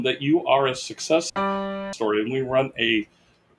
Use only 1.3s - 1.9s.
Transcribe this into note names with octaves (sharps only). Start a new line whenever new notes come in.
G3 D5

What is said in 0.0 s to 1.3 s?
that you are a success